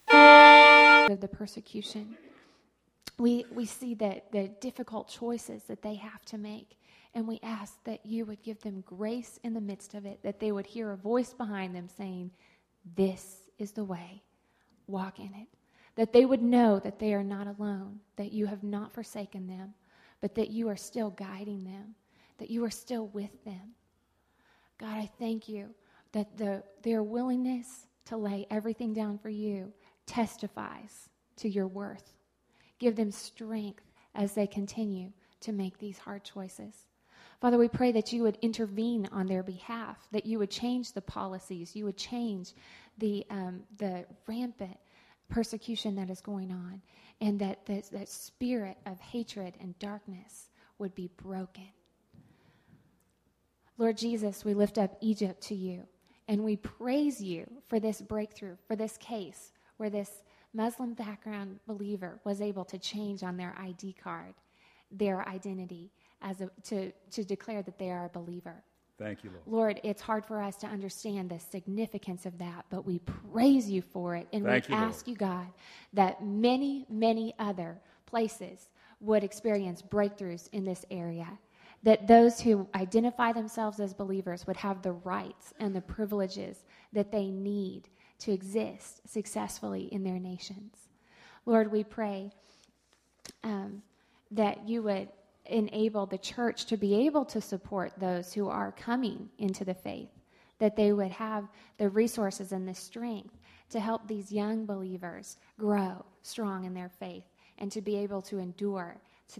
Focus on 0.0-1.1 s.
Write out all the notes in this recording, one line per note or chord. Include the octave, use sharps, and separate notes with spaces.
D4 A#4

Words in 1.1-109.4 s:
of the persecution. We, we see that the difficult choices that they have to make. And we ask that you would give them grace in the midst of it, that they would hear a voice behind them saying, This is the way, walk in it. That they would know that they are not alone, that you have not forsaken them, but that you are still guiding them, that you are still with them. God, I thank you that the, their willingness to lay everything down for you testifies to your worth. Give them strength as they continue to make these hard choices. Father, we pray that you would intervene on their behalf, that you would change the policies, you would change the, um, the rampant persecution that is going on, and that the, that spirit of hatred and darkness would be broken. Lord Jesus, we lift up Egypt to you, and we praise you for this breakthrough, for this case where this Muslim background believer was able to change on their ID card their identity as a, to, to declare that they are a believer. Thank you, Lord. Lord, it's hard for us to understand the significance of that, but we praise you for it. And Thank we you, ask you, God, that many, many other places would experience breakthroughs in this area. That those who identify themselves as believers would have the rights and the privileges that they need to exist successfully in their nations. Lord, we pray um, that you would enable the church to be able to support those who are coming into the faith, that they would have the resources and the strength to help these young believers grow strong in their faith and to be able to endure to